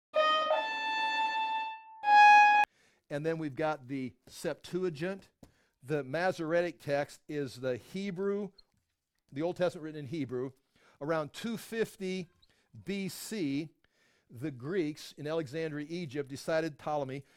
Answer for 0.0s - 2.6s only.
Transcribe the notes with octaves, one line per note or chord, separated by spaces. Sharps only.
D#5
A5
G#5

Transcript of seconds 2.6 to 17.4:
and then we've got the Septuagint, the Masoretic text is the Hebrew, the Old Testament written in Hebrew. Around 250 BC, the Greeks in Alexandria, Egypt, decided, Ptolemy,